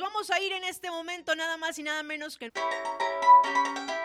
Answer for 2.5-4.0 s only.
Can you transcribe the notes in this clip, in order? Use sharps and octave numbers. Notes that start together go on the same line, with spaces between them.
C#4 E4 G4 B5
A#5
A#5
C#4 E4 G4 A#5
B5
C#4 E4 G4 A#5
B5
A#5
G5
E4 G4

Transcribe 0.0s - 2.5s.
vamos a ir en este momento nada más y nada menos que